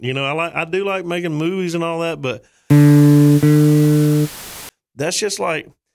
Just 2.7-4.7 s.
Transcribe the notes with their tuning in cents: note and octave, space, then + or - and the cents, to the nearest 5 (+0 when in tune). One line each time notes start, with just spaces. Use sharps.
D3 -10
D3 +35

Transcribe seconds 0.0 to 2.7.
You know, I like. I do like making movies and all that, but